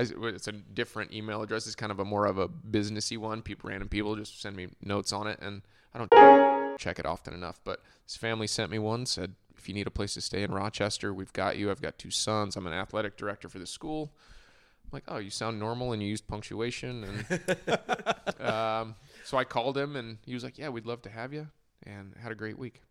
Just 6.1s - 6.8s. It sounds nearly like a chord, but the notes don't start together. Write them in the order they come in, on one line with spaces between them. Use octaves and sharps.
A#4 G#4 C#4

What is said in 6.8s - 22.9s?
check it often enough. But this family sent me one. Said if you need a place to stay in Rochester, we've got you. I've got two sons. I'm an athletic director for the school. I'm like, oh, you sound normal, and you used punctuation, and um, so I called him, and he was like, yeah, we'd love to have you. and had a great week.